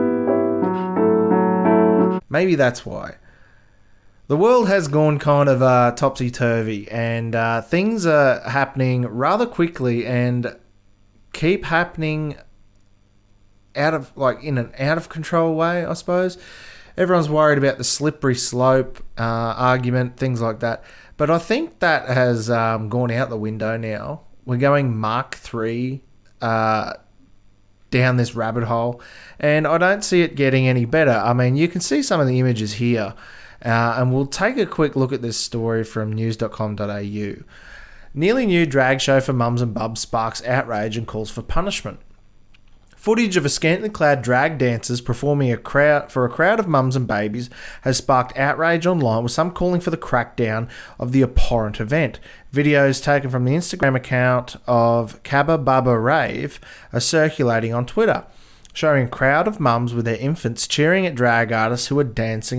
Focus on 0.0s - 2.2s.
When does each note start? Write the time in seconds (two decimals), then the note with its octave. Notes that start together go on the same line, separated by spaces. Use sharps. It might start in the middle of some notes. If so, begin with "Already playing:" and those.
Already playing: B3 E4 G4
0.27 E4 G4 C#5
0.62 F#3
0.96 A3 E4 A4
1.31 F#3
1.65 A3 E4 A4
1.98 F#3